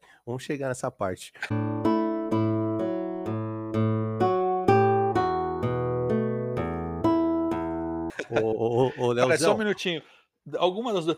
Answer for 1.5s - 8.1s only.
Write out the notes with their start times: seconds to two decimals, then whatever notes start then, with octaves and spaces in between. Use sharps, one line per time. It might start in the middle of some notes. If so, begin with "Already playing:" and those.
Already playing: A2 D4
1.85 A3 E4
2.31 A2 E4
2.79 F#3
3.26 A2
3.74 A2
4.20 F#3 F#4
4.68 A2 G4
5.15 E2 F#4
5.63 B2
6.10 A3
6.57 E2
7.04 E2 E4
7.51 E2